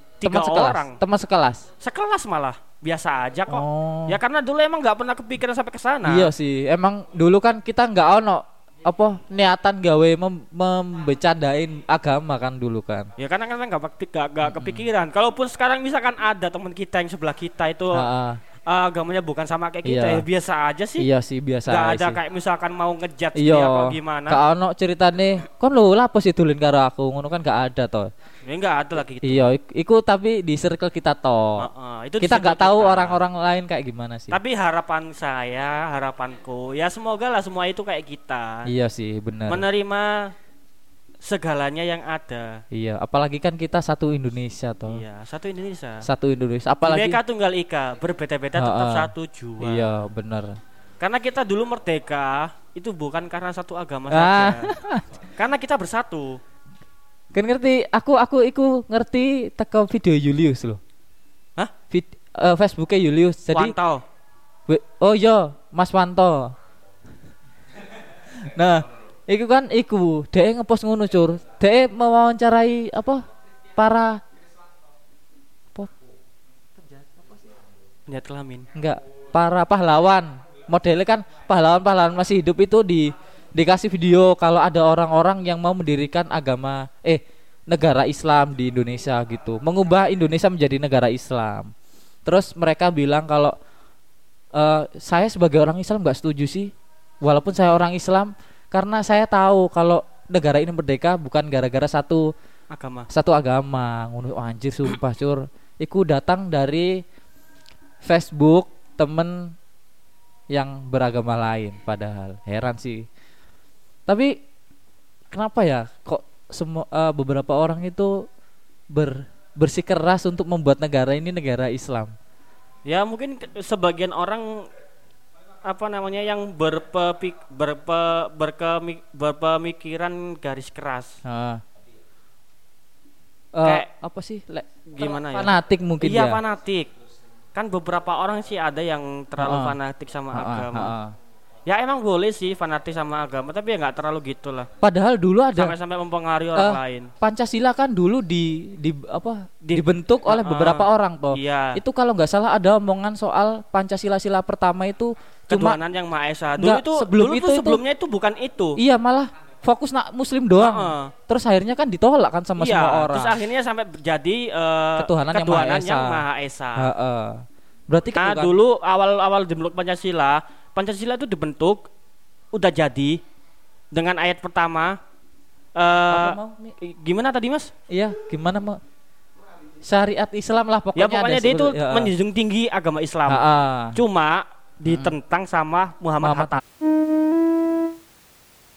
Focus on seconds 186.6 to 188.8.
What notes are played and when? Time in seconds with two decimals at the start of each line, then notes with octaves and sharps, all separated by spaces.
186.81 D#4
187.07 D#4
187.32 E4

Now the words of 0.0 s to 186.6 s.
Tiga teman sekelas. orang. Teman sekelas. Sekelas malah, biasa aja kok. Oh. Ya karena dulu emang nggak pernah kepikiran sampai ke sana. Iya sih, emang dulu kan kita nggak ono apa niatan gawe mem membecandain agama kan dulu kan. Ya karena kan nggak nggak nggak kepikiran. Kalaupun sekarang misalkan ada teman kita yang sebelah kita itu uh, agamanya bukan sama kayak kita, Iya. ya biasa aja sih. Iya sih biasa aja ada sih. kayak misalkan mau ngejat Iya, dia apa gimana. Gak ono ceritane, kon lho lah sih dulin karo aku, ngono kan gak ada toh. Ya nggak ada lagi gitu. Iya, iku tapi di circle kita toh. Heeh, itu di kita nggak tahu orang-orang lain kayak gimana sih. Tapi harapan saya, harapanku, ya semoga lah semua itu kayak kita. Iya sih, benar. Menerima segalanya yang ada. Iya, apalagi kan kita satu Indonesia toh. Iya, satu Indonesia. Satu Indonesia, apalagi Bineka Tunggal Ika, berbeda-beda tetap Ha-ha. satu jua. Iya, benar. Karena kita dulu merdeka itu bukan karena satu agama Ah. saja. karena kita bersatu. Kan ngerti, aku aku iku ngerti teko video Julius loh. Hah? Vid, eh, Facebooknya Julius. Jadi Wanto. we- oh iya, Mas Wanto. nah, iku kan iku dia ngepost ngono cur. Dia mewawancarai apa? Para Penjahat kelamin. enggak para pahlawan modelnya kan pahlawan-pahlawan masih hidup itu di dikasih video kalau ada orang-orang yang mau mendirikan agama eh negara Islam di Indonesia gitu mengubah Indonesia menjadi negara Islam terus mereka bilang kalau eh, saya sebagai orang Islam nggak setuju sih walaupun saya orang Islam karena saya tahu kalau negara ini merdeka bukan gara-gara satu Agama. satu agama. Ngono oh, anjir sumpah cur. Iku datang dari Facebook temen yang beragama lain padahal. Heran sih. Tapi kenapa ya kok semua eh, beberapa orang itu ber bersikeras untuk membuat negara ini negara Islam? Ya mungkin sebagian orang apa namanya yang berpepik berpe, berkemi- berpemikiran garis keras. Ah. Eh, Kayak- apa sih Le, Gimana ya? fanatik mungkin iya ya fanatik. Kan beberapa orang sih ada yang terlalu Ha-ha. fanatik sama ah, agama. ah, ah. Ya emang boleh sih fanatik sama agama, tapi ya nggak terlalu gitu lah. padahal dulu ada Sampai-sampai mempengaruhi orang Eh, lain. Pancasila kan dulu di di apa Di- dibentuk oleh Ah, beberapa orang toh. Iya. Itu kalau nggak salah ada omongan soal Pancasila sila pertama itu cuma Ketuhanan yang Maha Esa. Dulu Nggak, itu sebelum dulu itu- itu- sebelumnya itu bukan itu. iya malah fokus nak muslim doang. Heeh. Terus akhirnya kan ditolak kan sama iya, semua orang. terus akhirnya sampai jadi eh, Ketuhanan yang Maha Esa. yang Maha Esa. Heeh. Berarti Nah, ketukan- dulu awal-awal dibentuk Pancasila, Pancasila itu dibentuk udah jadi dengan ayat pertama eh Apa mau, gimana tadi Mas? Iya, gimana mau syariat Islam lah pokoknya. ya pokoknya dia itu ya, menjunjung tinggi agama Islam. Heeh. Cuma ditentang sama Muhammad, Muhammad Hatta.